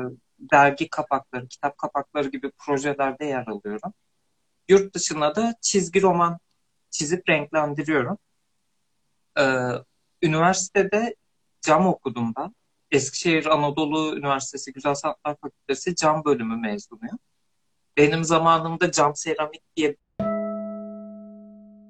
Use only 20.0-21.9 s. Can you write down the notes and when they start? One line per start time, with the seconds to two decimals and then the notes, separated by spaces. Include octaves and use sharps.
20.20 G#3 E5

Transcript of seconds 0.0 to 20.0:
dergi kapakları, kitap kapakları gibi projelerde yer alıyorum. Yurt dışında da çizgi roman çizip renklendiriyorum. Ee, üniversitede cam okudum ben. Eskişehir Anadolu Üniversitesi Güzel Sanatlar Fakültesi cam bölümü mezunuyum. Benim zamanımda cam seramik diye